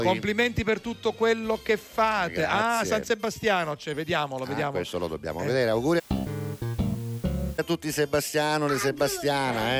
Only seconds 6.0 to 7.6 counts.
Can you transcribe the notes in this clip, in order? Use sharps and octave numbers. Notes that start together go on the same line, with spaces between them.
C2 G#2
G#2 D3
A#2
A#1 G2 D3 A3
A#2
C#2 F3 F#3